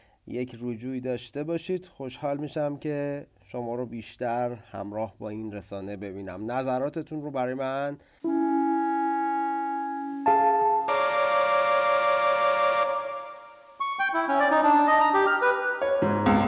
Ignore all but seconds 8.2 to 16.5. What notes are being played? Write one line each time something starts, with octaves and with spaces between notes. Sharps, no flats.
C#4 E4
G#4 F5 A5
C#5 D5 F5 A#5 D6
C#6
G5
E4
C#4
D5
D#4
D4
D#5
A#5
G4
F6
B4
C#5
G#2
C#2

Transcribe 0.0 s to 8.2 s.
یک رجوعی داشته باشید. خوشحال میشم که شما رو بیشتر همراه با این رسانه ببینم. نظراتتون رو برای من